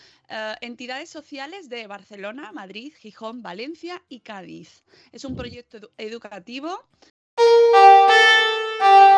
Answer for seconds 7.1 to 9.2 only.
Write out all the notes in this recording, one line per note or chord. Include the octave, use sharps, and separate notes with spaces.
A#4
G4
A4
G4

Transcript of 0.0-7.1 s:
eh, entidades sociales de Barcelona, Madrid, Gijón, Valencia y Cádiz. Es un proyecto edu- educativo